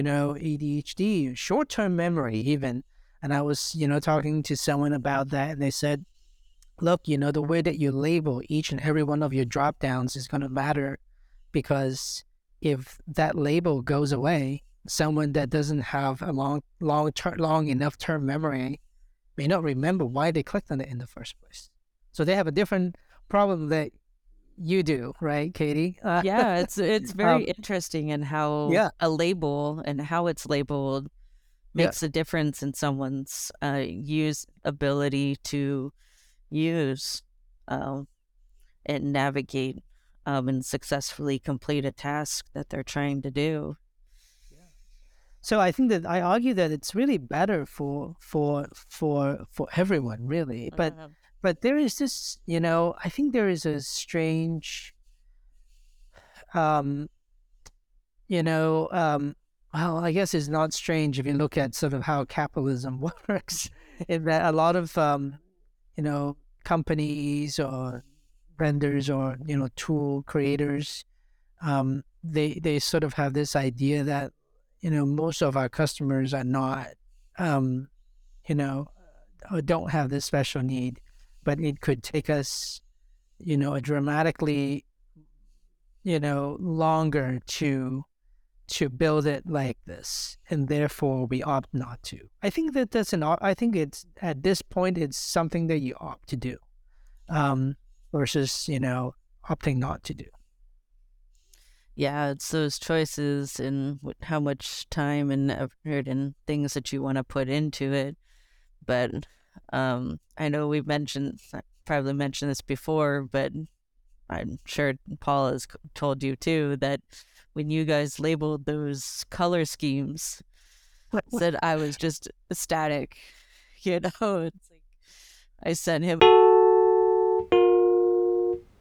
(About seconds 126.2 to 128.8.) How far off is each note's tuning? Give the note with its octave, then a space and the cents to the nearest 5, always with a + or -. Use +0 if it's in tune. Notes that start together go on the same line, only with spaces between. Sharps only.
F#4 +0 A4 +0 A5 +0
F4 +35 A#4 +0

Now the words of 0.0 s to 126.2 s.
know, ADHD, short term memory, even. And I was, you know, talking to someone about that, and they said, look, you know, the way that you label each and every one of your drop downs is going to matter because if that label goes away, someone that doesn't have a long, long, ter- long enough term memory may not remember why they clicked on it in the first place. So they have a different problem that you do, right, Katie? Uh, yeah, it's it's very um, interesting in how yeah. a label and how it's labeled makes yeah. a difference in someone's uh, use ability to use um, and navigate um, and successfully complete a task that they're trying to do. So I think that I argue that it's really better for for for for everyone, really. But uh-huh. But there is this, you know, I think there is a strange, um, you know, um, well, I guess it's not strange if you look at sort of how capitalism works. in that a lot of um, you know, companies or vendors or you know, tool creators, um, they they sort of have this idea that you know, most of our customers are not, um, you know, don't have this special need, but it could take us, you know, a dramatically, you know, longer to to build it like this, and therefore we opt not to. I think that that's an. I think it's at this point it's something that you opt to do, um, versus you know opting not to do yeah, it's those choices and how much time and effort and things that you want to put into it. But um, I know we've mentioned, probably mentioned this before, but I'm sure Paul has told you too that when you guys labeled those color schemes, what, what? said I was just ecstatic. You know, it's like I sent him